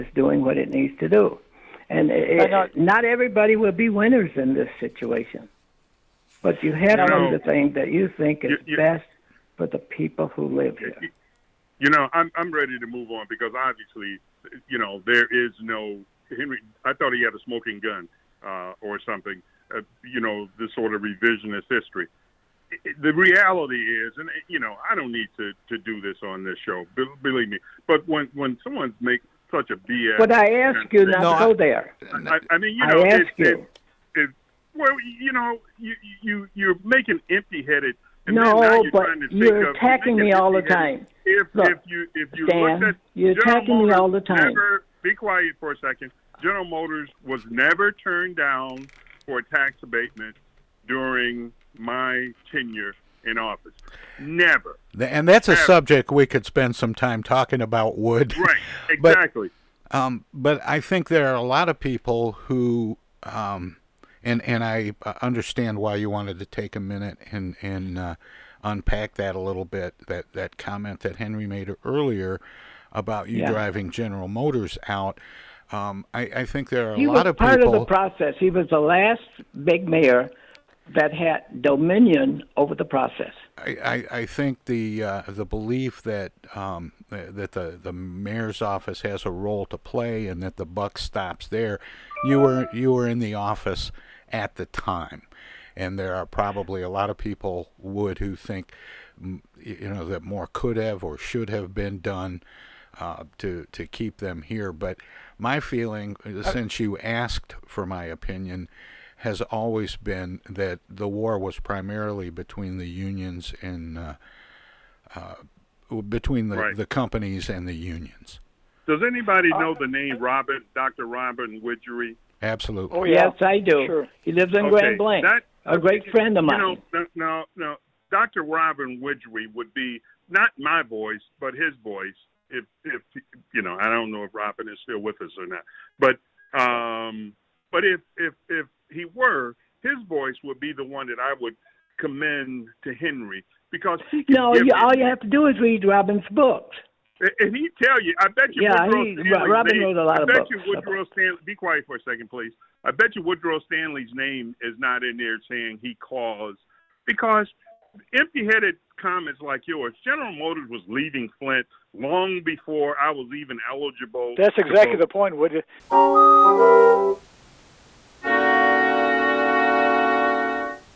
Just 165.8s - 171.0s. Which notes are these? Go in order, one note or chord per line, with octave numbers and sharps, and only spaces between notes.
C#4 G4 A#5
D#6
G3 G4
G4 A#4 B4 E5
A#2 D3 A#3 C#4 D#4 F#4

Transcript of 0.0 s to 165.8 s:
is doing what it needs to do. And it, know- not everybody will be winners in this situation. But you have to do the thing that you think is you- you- best for the people who live here. You know, I'm I'm ready to move on because obviously, you know, there is no Henry. I thought he had a smoking gun uh, or something. Uh, you know, this sort of revisionist history. I- I- The reality is, and you know, I don't need to to do this on this show. Believe me. But when when someone makes such a BS, But I ask you not No, to go there. I, I mean, you I know, ask it, you. It, it, well, you know, you you you're making empty-headed. And No, then you're but trying to think you're of- attacking me all the time. If Look, if you if you Stan, looked at you're General attacking me all the time. Never, be quiet for a second. General Motors was never turned down for tax abatement during my tenure in office. Never. And that's a Ever. subject we could spend some time talking about wood. Right. But- Exactly. Um, but I think there are a lot of people who, um, and and I uh, understand why you wanted to take a minute and and uh, unpack that a little bit. That that comment that Henry made earlier about you Yeah. driving General Motors out. Um, I, I think there are a He lot was of people. part of the process. He was the last big mayor that had dominion over the process. I, I, I think the uh, the belief that um, that the, the mayor's office has a role to play and that the buck stops there. You were you were in the office at the time, and there are probably a lot of people would who think mm, you know that more could have or should have been done uh, to to keep them here. But my feeling, uh, since you asked for my opinion, has always been that the war was primarily between the unions and uh, uh, between the, Right. the companies and the unions. Does anybody know the name Robert, Dr. Robert Widgery? Absolutely. Oh. Yes, I do. Sure. He lives in Okay, Grand Blanc. that- a great friend of mine. You mine. know, no, no, no. Dr. Robin Widgery would be not my voice, but his voice. If, if you know, I don't know if Robin is still with us or not, but um, but if if if he were, his voice would be the one that I would commend to Henry because he can No, you, all you have to do is read Robin's books. and he tell you, I bet you Yeah, Woodrow he- Stanley's Robin name, wrote a lot I of bet books. you Woodrow Stanley. Be quiet for a second, please. I bet you Woodrow Stanley's name is not in there saying he caused because empty-headed comments like yours. General Motors was leaving Flint long before I was even eligible. That's exactly the point. Would